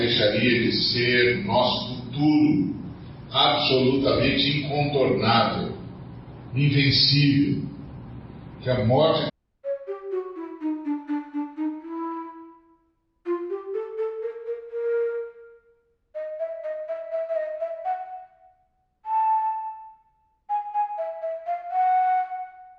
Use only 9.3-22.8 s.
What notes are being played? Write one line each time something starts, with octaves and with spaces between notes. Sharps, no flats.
C#5
G4
F#4
E4
D#4
D4
D4
D4
D#4
E4
F4
G4
A4
A4
A#4
A#4
A#4
D#5
E5
D#5
E5
E5
E5
D#5
E5
F#5
A5
G#5
G#5
E5
E5
F5
F#5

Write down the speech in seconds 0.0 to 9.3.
deixaria de ser nosso futuro absolutamente incontornável, invencível, que a morte